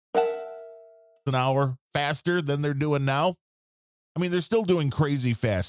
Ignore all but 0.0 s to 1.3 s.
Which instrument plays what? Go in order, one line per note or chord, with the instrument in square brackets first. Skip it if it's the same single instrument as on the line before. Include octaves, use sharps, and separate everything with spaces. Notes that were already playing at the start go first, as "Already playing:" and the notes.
[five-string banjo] A#4 E5 F#5 A5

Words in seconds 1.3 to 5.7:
an hour faster than they're doing now. I mean, they're still doing crazy fast